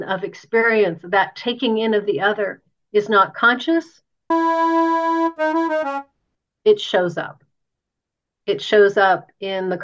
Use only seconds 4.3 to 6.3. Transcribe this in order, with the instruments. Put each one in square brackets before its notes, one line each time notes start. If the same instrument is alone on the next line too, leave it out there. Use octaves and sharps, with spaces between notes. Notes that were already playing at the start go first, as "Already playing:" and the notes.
Already playing: [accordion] E4
D#4
E4
D#4
C#4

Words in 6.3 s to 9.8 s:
it shows up. It shows up in the